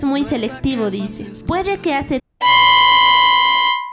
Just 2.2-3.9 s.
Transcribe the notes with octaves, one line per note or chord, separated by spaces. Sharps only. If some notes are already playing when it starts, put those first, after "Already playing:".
B5 C6